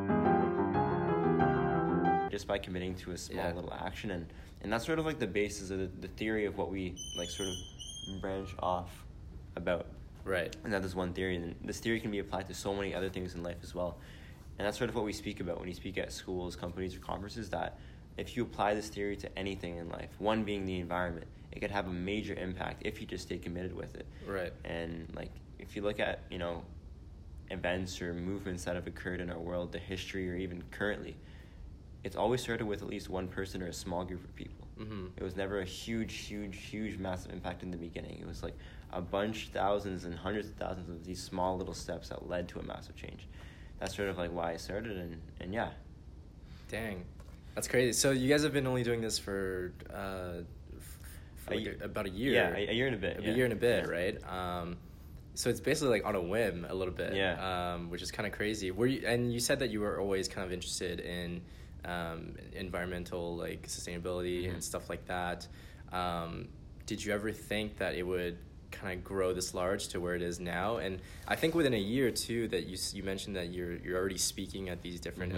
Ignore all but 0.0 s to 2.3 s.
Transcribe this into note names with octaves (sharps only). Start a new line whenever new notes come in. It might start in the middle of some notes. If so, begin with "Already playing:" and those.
Already playing: G2
E2 G#3 G#4
F3 G4 G5
F3
G2
C#2 G#4 G#5
F3
E3 G#4 G#5
E2 G4 G5
C#2 G4 G5
F3
E3
F2
G4 G5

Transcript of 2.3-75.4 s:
Just by committing to a small Yeah. little action, and and that's sort of like the basis of the, the theory of what we like sort of branch off about. Right. And that is one theory, and this theory can be applied to so many other things in life as well. And that's sort of what we speak about when you speak at schools, companies, or conferences. That if you apply this theory to anything in life, one being the environment, it could have a major impact if you just stay committed with it. Right. And like if you look at you know events or movements that have occurred in our world, the history or even currently, it's always started with at least one person or a small group of people. Mhm. It was never a huge, huge, huge, massive impact in the beginning. It was like a bunch, thousands, and hundreds of thousands of these small little steps that led to a massive change. That's sort of like why I started, and, and yeah. Dang. That's crazy. So you guys have been only doing this for, uh, for A like a- about a year. Yeah, a- a year and a bit, A yeah. year and a bit, Yeah. right? Um, so it's basically like on a whim a little bit. Yeah. Um, which is kind of crazy. Were you, and you said that you were always kind of interested in um, environmental like sustainability Mhm. and stuff like that. Um, did you ever think that it would kind of grow this large to where it is now. And I think within a year too that you you mentioned that you're you're already speaking at these different Mhm.